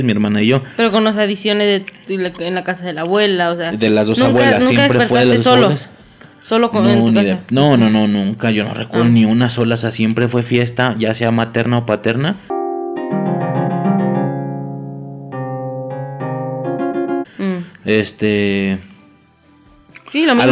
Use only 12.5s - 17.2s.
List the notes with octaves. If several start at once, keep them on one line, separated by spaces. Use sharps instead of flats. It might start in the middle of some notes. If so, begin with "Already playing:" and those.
Already playing: C#4 D#4 F4 G4
C4 D#4
D#3 G3
C#3 F3
C3 D#3
C#3 F3
C#3 F3
D#3 G3
C3 D#3
C#3
C3
C#3
C3 D#3
C#4 F4
C#4 F4
C#4 F4
C#4 F4